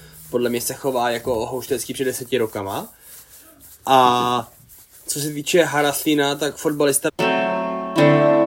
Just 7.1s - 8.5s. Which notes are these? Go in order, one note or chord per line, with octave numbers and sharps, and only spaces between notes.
F#3 A3 C4
D3 A3 C4 E4